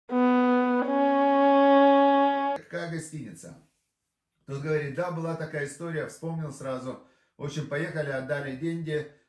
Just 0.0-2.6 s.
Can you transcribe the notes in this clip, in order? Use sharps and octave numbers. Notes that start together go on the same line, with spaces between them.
B3
C#4